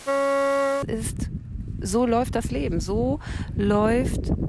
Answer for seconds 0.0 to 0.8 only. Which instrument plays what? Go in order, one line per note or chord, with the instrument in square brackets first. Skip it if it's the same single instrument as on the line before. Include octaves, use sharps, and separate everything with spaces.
[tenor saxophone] C#4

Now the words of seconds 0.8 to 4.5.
ist, so läuft das Leben, so läuft